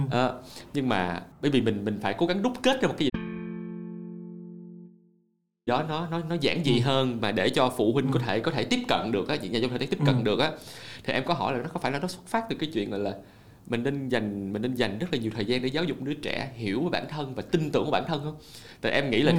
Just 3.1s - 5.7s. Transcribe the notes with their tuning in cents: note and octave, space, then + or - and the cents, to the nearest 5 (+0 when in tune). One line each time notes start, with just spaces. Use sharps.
F3 +0 A3 +0